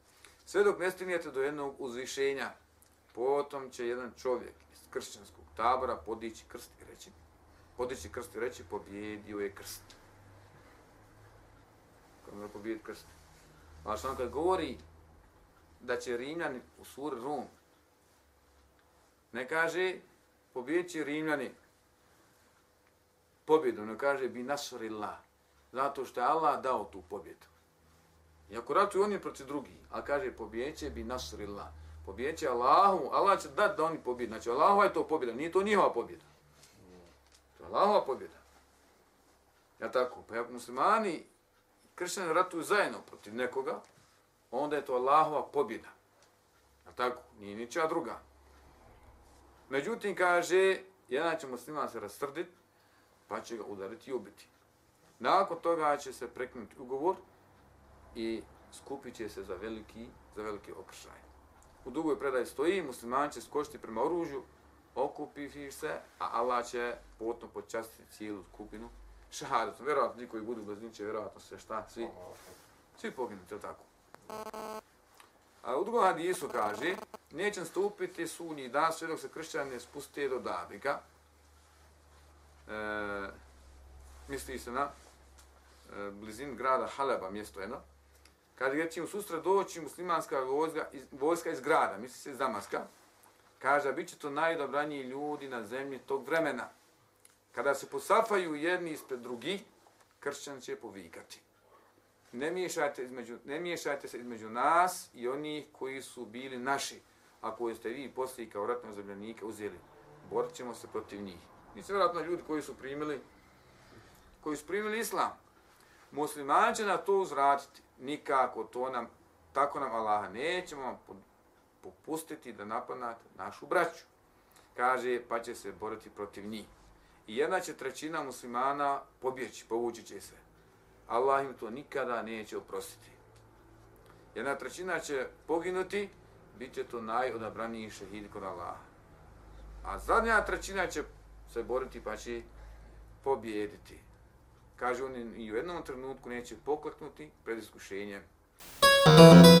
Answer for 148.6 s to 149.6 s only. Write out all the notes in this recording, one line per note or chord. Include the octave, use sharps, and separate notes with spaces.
C#5
D#2
E3
F2
B4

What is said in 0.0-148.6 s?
Sve dok ne stignete do jednog uzvišenja, potom će jedan čovjek iz kršćanskog tabora podići krst i reći, podići krst i reći, pobjedio je krst. Kako mora pobijediti krst? A što on kad govori da će Rimljani u suri Rum, ne kaže pobjeći Rimljani pobjedu, ne kaže bi nasrila, zato što je Allah dao tu pobjedu. Iako ratuju oni proti drugi, a kaže pobjeće bi nasrila, pobjeće Allahu, Allah će dati da oni pobjedu, znači Allahu je to pobjeda, nije to njihova pobjeda. To je Allahova pobjeda. Ja tako, pa ako muslimani kršćani ratuju zajedno protiv nekoga, onda je to Allahova pobjeda. Ja tako, nije ničija druga. Međutim, kaže, jedan će musliman se rastrditi, pa će ga udariti i ubiti. Nakon toga će se preknuti ugovor i skupit će se za veliki, za veliki okršaj. U drugoj predaji stoji, musliman će skočiti prema oružju, okupi se, a Allah će potom počastiti cijelu skupinu šahadetom. Vjerovatno, niko koji budu bliznici će vjerovatno sve šta, svi, svi poginuti, tako? A u drugom hadisu kaže, neće stupiti sunji dan sve dok se kršćani ne spuste do Dabika. E, misli se na e, blizin grada Haleba, mjesto jedno. Kaže, jer će u susret doći muslimanska vojska iz, vojska iz grada, misli se iz Damaska. Kaže, bit će to najdobraniji ljudi na zemlji tog vremena. Kada se posafaju jedni ispred drugih, kršćan će povikati ne miješajte, između, ne miješajte se između nas i onih koji su bili naši, a koji ste vi poslije kao ratnog zemljanika uzeli. Borit ćemo se protiv njih. Nisu vjerojatno ljudi koji su primili koji su primili islam. Musliman će na to uzratiti. Nikako to nam, tako nam Allaha nećemo popustiti da napadnate našu braću. Kaže, pa će se boriti protiv njih. I jedna će trećina muslimana pobjeći, povući će se. Allah im to nikada neće oprostiti. Jedna trećina će poginuti, bit će to najodabraniji šehid kod Allaha. A zadnja trećina će se boriti pa će pobijediti. Kaže on i u jednom trenutku neće pokleknuti pred iskušenjem